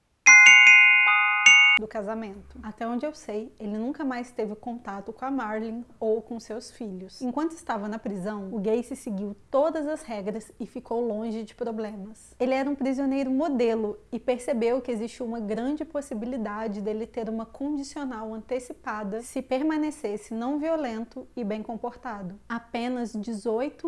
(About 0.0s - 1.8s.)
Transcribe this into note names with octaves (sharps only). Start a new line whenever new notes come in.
G#5 C6 F#6 C7 D#7
C#7 F7
C7 D#7
G#5 C6 D#6 F#6
C#7 F7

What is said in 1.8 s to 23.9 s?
do casamento. Até onde eu sei, ele nunca mais teve contato com a Marlene ou com seus filhos. Enquanto estava na prisão, o Gacy seguiu todas as regras e ficou longe de problemas. Ele era um prisioneiro modelo e percebeu que existe uma grande possibilidade dele ter uma condicional antecipada se permanecesse não violento e bem comportado. Apenas 18